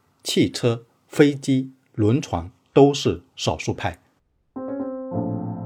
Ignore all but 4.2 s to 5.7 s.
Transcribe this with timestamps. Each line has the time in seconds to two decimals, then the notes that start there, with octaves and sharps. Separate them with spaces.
4.56 C4
4.68 C#4
4.80 C4
5.11 A#1 A2 F3